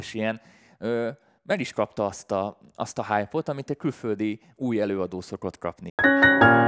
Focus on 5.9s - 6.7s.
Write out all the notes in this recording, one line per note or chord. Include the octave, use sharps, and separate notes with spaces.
G#6
C#4 F#6 A#6
F#6 A#6
A#2 F6 G#6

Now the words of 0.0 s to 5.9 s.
És ilyen, ö, meg is kapta azt a, azt a hype-ot, amit egy külföldi új előadó szokott kapni